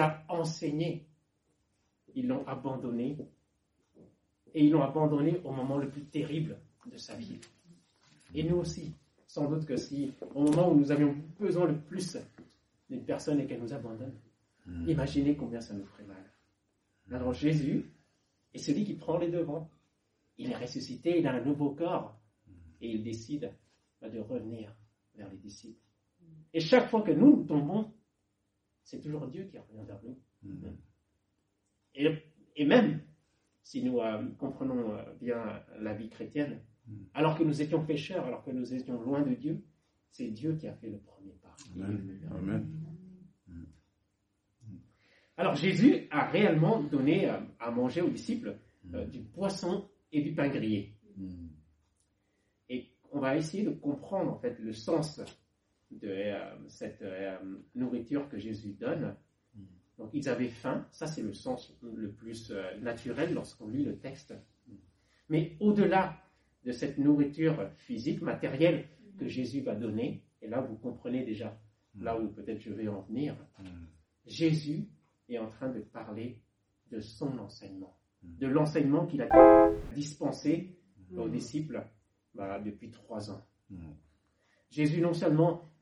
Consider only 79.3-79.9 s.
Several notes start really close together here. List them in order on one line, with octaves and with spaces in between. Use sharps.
G5 E4 C5 G#4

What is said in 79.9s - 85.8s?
dispensé aux disciples bah, depuis trois ans. Mm. Jésus non seulement